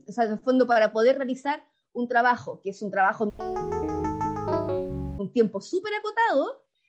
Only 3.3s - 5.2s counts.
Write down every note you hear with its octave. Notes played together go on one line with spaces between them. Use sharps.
A3 F#4
E2 G#4
A4
D#3
G#4
G#2 A4
G#2 A4
G#4
F#3 D#4 E4
F#3 C#4
C#2